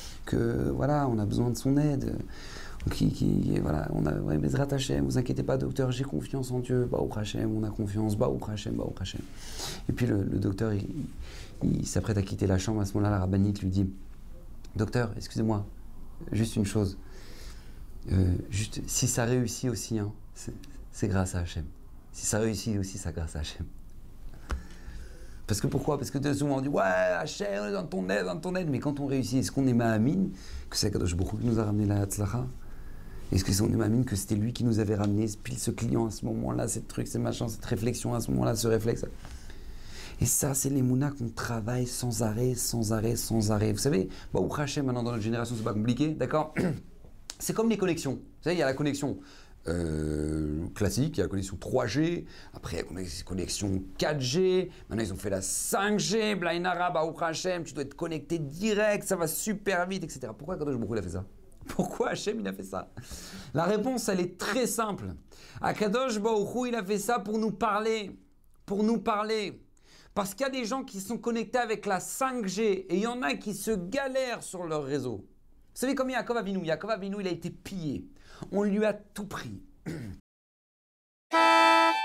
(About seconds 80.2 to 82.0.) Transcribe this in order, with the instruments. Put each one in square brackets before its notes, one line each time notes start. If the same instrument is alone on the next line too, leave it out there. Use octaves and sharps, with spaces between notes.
[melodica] E4 [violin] G5 A5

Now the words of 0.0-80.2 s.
que, voilà, on a besoin de son aide qui, qui, voilà, on a, ouais, Bezrat Hashem, vous inquiétez pas, docteur, j'ai confiance en Dieu, Baou Hashem, on a confiance, Baou Hashem, Baou Hashem. Et puis le, docteur, il, s'apprête à quitter la chambre, à ce moment-là, la rabbinite lui dit Docteur, excusez-moi, juste une chose, euh, juste, si ça réussit aussi, hein, c'est grâce à Hachem. Si ça réussit aussi, c'est grâce à Hachem. Parce que pourquoi? Parce que souvent on dit Ouais, Hachem, on est dans ton aide, dans ton aide. Mais quand on réussit, est-ce qu'on est Mahamine que c'est Kadosh Baruch qui nous a ramené la Hatzlacha est-ce que on imagine que c'était lui qui nous avait ramené pile ce client à ce moment-là, ce truc, ce machin, cette réflexion à ce moment-là, ce réflexe Et ça, c'est les mounas qu'on travaille sans arrêt, sans arrêt, sans arrêt. Vous savez, bon, Hachem, maintenant dans notre génération, c'est pas compliqué, d'accord C'est comme les connexions. Vous savez, il y a la connexion euh, classique, il y a la connexion 3G, après y a la connexion 4G, maintenant ils ont fait la 5G, Blainara, Baruch Hashem, tu dois être connecté direct, ça va super vite, etc. Pourquoi Kadosh Baruch a fait ça? Pourquoi Hashem il a fait ça La réponse elle est très simple. Akadosh Baruch il a fait ça pour nous parler, pour nous parler. Parce qu'il y a des gens qui sont connectés avec la 5G et il y en a qui se galèrent sur leur réseau. Vous savez comme Yaakov Avinu Yaakov Avinu, il a été pillé. On lui a tout pris.